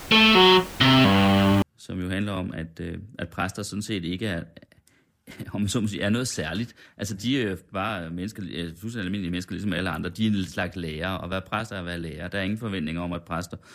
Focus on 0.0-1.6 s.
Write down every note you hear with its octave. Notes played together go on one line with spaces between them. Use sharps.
A3
F#3
C3
G2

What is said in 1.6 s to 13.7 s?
som jo handler om, at, øh, at præster sådan set ikke er, om man så må sige, er noget særligt. Altså, de er bare mennesker, øh, fuldstændig almindelige mennesker, ligesom alle andre. De er en slags lærer, og hvad præster er at være lærer. Der er ingen forventning om, at præster